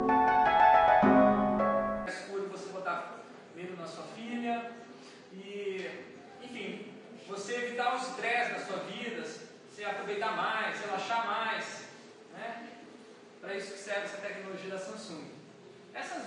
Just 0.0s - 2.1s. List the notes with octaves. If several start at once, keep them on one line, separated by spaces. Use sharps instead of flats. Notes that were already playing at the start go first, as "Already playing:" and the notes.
Already playing: A3 C4 F#4
F#5 A5
F#5 A5
E5 G#5
F#5 A5
E5 G#5
D#5 F#5
G#3 C4 F#4 D#5 F#5
C#5 E5